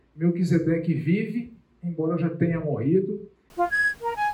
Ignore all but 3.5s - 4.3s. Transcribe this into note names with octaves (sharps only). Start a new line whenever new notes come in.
F4
G#6
A#4
G#5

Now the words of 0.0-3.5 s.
Melquisedeque vive, embora já tenha morrido,